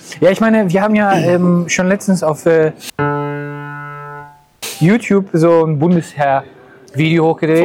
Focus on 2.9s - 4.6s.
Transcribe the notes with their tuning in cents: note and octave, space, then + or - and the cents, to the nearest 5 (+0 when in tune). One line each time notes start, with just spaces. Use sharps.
D3 -25